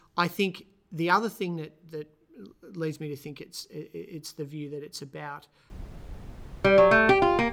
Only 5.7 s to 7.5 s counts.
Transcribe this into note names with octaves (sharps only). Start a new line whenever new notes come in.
G3
F#3
A3
G4
F4
A#3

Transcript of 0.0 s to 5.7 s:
I think the other thing that, that leads me to think it's it's the view that it's about